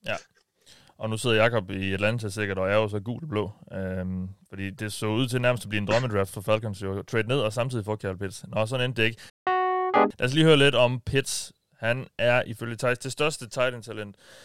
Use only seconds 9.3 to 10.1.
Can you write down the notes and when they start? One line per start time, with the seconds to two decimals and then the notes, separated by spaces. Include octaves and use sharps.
9.47 F#4
9.94 G#3 B3 D4 G4 G#4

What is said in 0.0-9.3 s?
Ja. Og nu sidder Jakob i Atlanta sikkert, og er jo så gul og blå. Øhm, fordi det så ud til nærmest at blive en drømmedraft for Falcons, jo trade ned og samtidig få Kyle Pitts. Nå, sådan endte det ikke.